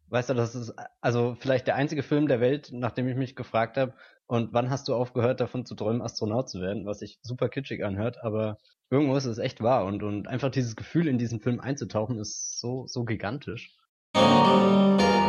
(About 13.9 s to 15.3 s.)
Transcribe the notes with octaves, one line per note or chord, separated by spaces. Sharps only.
D3 F#3 A#3 C4 D#4
G3
E2 F4 A#4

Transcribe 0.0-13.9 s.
Weißt du, das ist also vielleicht der einzige Film der Welt, nachdem ich mich gefragt habe, und wann hast du aufgehört, davon zu träumen, Astronaut zu werden, was sich super kitschig anhört, aber irgendwo ist es echt wahr und, und einfach dieses Gefühl, in diesen Film einzutauchen, ist so, so gigantisch.